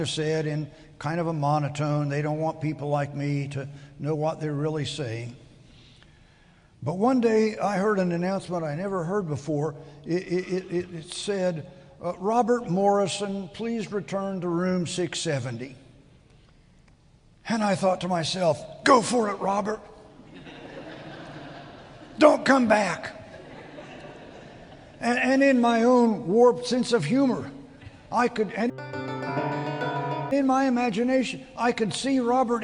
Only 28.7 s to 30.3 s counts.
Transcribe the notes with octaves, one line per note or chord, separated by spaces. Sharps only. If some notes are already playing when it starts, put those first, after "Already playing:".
Already playing: C3
D4
C3 D4
A4
C#3 D4
D3 D#4
B3
D#4
C#3 B4
B3
D#4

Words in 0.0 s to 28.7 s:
of said in kind of a monotone. They don't want people like me to know what they're really saying. But one day I heard an announcement I never heard before. It, it, it, it said, uh, Robert Morrison, please return to room 670. And I thought to myself, go for it, Robert. Don't come back. And, and, in my own warped sense of humor, I could, and